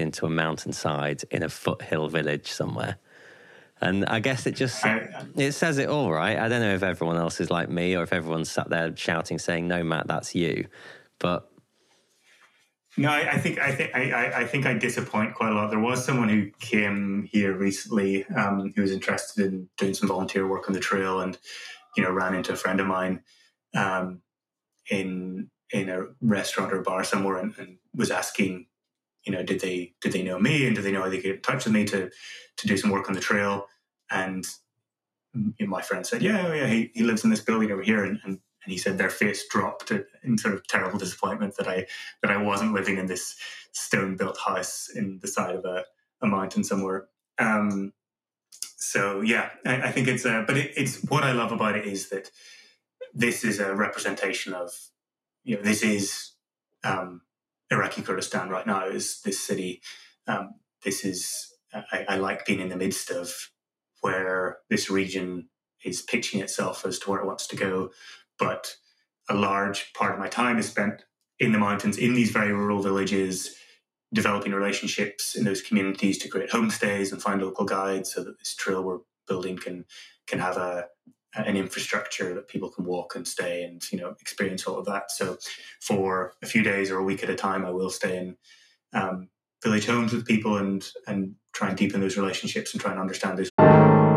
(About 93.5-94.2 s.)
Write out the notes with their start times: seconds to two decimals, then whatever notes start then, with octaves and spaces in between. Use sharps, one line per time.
93.58 G#2 D#3 F#3 A3 C#4 A5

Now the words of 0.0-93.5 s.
into a mountainside in a foothill village somewhere. And I guess it just it says it all, right? I don't know if everyone else is like me or if everyone's sat there shouting, saying, "No, Matt, that's you." But no, I, I think I think I, I, think I disappoint quite a lot. There was someone who came here recently um, who was interested in doing some volunteer work on the trail, and you know, ran into a friend of mine um, in in a restaurant or bar somewhere and, and, was asking, you know, did they did they know me and did they know how they get in touch with me to to do some work on the trail? And my friend said, yeah, oh, yeah, he, he lives in this building over here, and, and, and he said their face dropped in sort of terrible disappointment that I that I wasn't living in this stone built house in the side of a, a mountain somewhere. Um, so yeah, I, I, think it's a, but it, it's what I love about it is that this is a representation of you know, this is um, Iraqi Kurdistan right now. Is this city? Um, this is I, I, like being in the midst of where this region is pitching itself as to where it wants to go. But a large part of my time is spent in the mountains, in these very rural villages, developing relationships in those communities to create homestays and find local guides so that this trail we're building can can have a an infrastructure that people can walk and stay and you know experience all of that. So for a few days or a week at a time, I will stay in um, village homes with people and and try and deepen those relationships and try and understand those